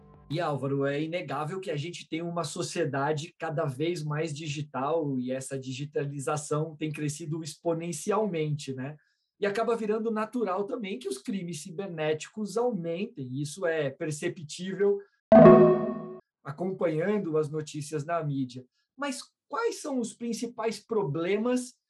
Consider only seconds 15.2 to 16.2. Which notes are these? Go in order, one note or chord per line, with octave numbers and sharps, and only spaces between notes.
E3 G#3 A3 B3 F#4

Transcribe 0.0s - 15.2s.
E Álvaro, é inegável que a gente tem uma sociedade cada vez mais digital e essa digitalização tem crescido exponencialmente, né? E acaba virando natural também que os crimes cibernéticos aumentem. Isso é perceptível